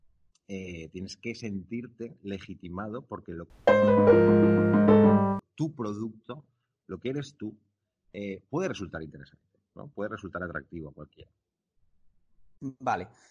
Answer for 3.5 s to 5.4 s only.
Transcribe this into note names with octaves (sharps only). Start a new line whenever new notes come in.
G#2 C5
G#2
B4
G#2
A#4
F3
G#2
F3
G#2
G#2
G#2 A4
G3